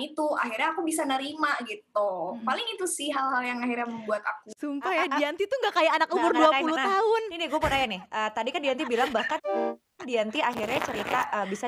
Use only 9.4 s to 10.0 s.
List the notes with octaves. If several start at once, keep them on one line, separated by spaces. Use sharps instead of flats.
A#3 E4 G4 D5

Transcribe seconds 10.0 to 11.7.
Dianti akhirnya cerita eh, bisa